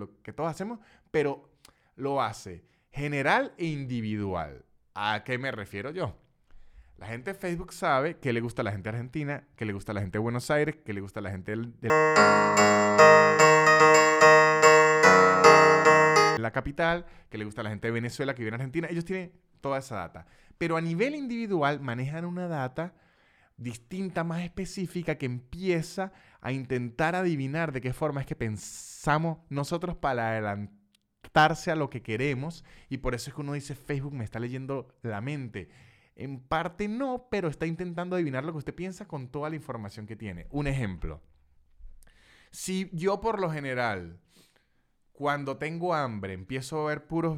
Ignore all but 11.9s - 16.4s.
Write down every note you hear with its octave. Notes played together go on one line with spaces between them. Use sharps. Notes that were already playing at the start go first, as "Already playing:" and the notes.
Already playing: D#3
G#2 C#4
G#2 C#5
D#3 D#5
D#3 C#5
D#5
D#3
C#5
D#3 D#5
D#3 C#5
F#2 B4
D#3 G#4
D#3
G#4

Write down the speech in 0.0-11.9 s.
lo que todos hacemos, pero lo hace general e individual. ¿A qué me refiero yo? La gente de Facebook sabe que le gusta a la gente Argentina, que le gusta a la gente de Buenos Aires, que le gusta a la gente de